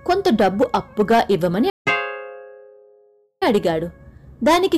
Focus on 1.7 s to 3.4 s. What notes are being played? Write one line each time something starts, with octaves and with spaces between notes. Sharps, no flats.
G#4 C5 C#5 F5